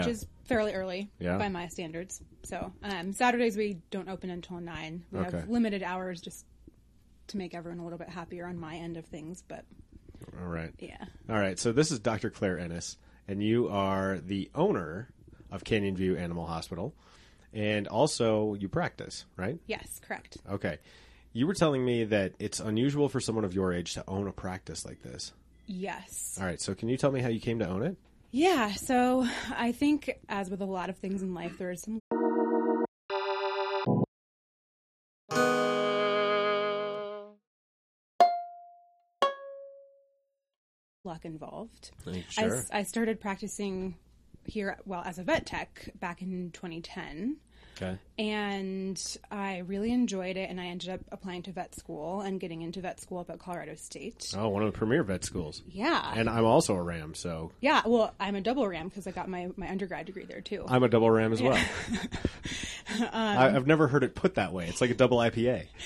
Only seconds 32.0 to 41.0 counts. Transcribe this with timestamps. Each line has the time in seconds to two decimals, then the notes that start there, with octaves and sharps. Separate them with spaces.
32.11 A#3 D#4 E4 F#4 A#4
33.10 G4 D5 A5 B5 D#6 F6
33.86 A#2 C#3 E3 F#3 G#3 B3
35.31 D#3 G#3 B3
38.20 F5
39.22 C#5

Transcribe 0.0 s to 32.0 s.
which is fairly early Yeah. by my standards. So um, Saturdays we don't open until nine. We Okay. have limited hours just to make everyone a little bit happier on my end of things. But All right. yeah, All right. So this is Dr. Claire Ennis, and you are the owner of Canyon View Animal Hospital, and also you practice, right? yes, correct. Okay. You were telling me that it's unusual for someone of your age to own a practice like this. Yes. All right. So can you tell me how you came to own it? Yeah, so I think, as with a lot of things in life, there is some